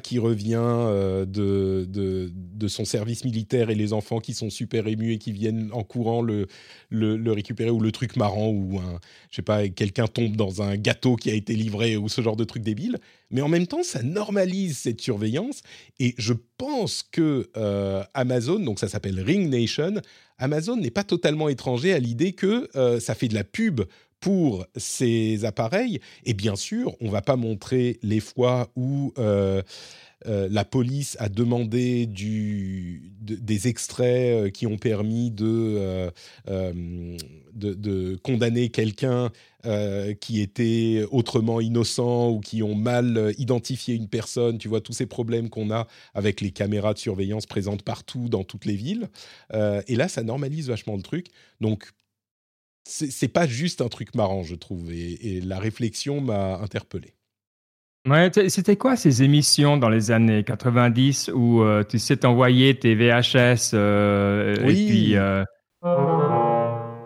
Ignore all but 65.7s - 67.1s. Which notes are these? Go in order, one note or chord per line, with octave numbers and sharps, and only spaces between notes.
F3
C#3
E3
D3
A#2